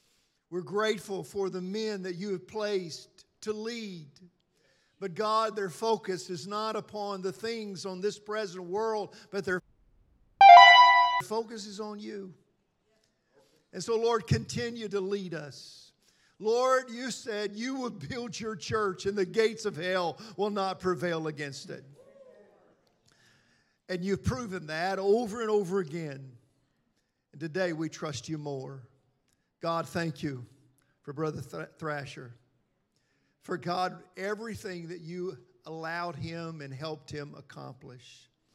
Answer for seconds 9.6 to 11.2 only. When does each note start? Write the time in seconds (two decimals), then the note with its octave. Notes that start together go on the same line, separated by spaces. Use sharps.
10.41 G5
10.49 F5
10.57 B5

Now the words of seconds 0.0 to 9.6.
We're grateful for the men that you have placed to lead. But God, their focus is not upon the things on this present world, but their